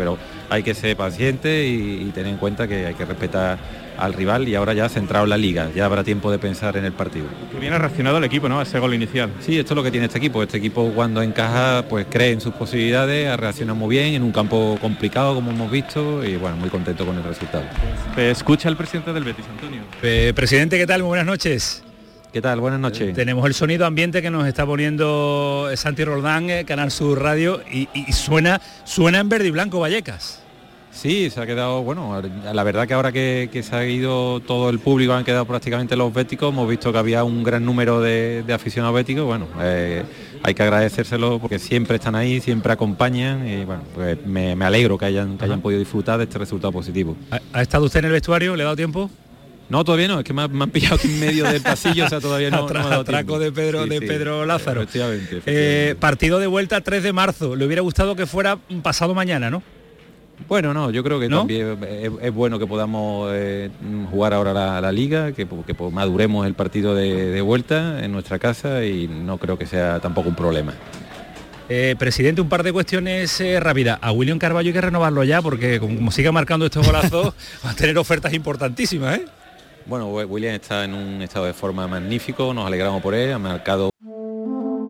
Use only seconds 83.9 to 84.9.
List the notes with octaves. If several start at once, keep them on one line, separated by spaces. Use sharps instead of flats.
A3
C4
A3